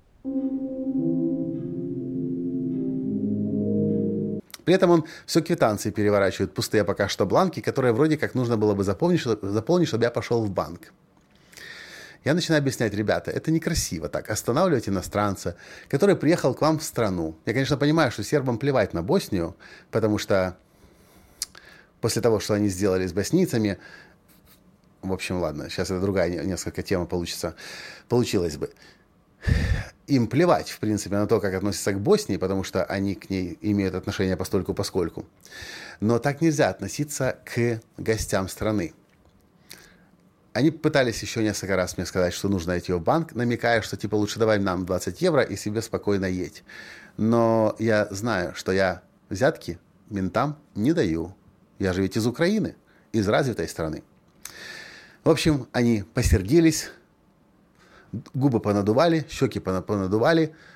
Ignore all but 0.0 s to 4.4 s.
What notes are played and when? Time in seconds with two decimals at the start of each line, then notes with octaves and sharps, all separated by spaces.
0.24 C4
0.39 C4
0.53 C4
0.68 C4
0.83 C4
0.98 E3
1.12 E4
1.26 C4
1.41 C3
1.56 F3
1.71 C3
1.85 C3
2.00 A3
2.14 F3
2.29 A3
2.44 C3
2.58 E3
2.73 G3
2.88 E3
3.02 G#2
3.17 G#2
3.31 E3
3.46 G#2
3.61 A#3
3.75 D#3
3.90 F#3
4.05 A3
4.19 F#3